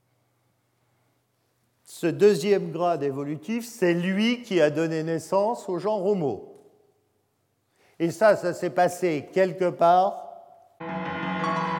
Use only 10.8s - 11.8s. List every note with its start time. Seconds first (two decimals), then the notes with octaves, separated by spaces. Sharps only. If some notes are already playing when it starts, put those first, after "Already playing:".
Already playing: F#1 E3
10.89 F#2
11.05 F#1
11.23 F#2
11.39 E3 C#6
11.56 B5